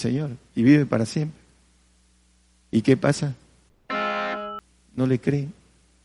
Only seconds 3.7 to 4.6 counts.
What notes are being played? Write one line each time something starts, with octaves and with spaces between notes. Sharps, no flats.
G#3 C4 F4 E6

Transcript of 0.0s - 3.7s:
Señor, y vive para siempre. ¿Y qué pasa?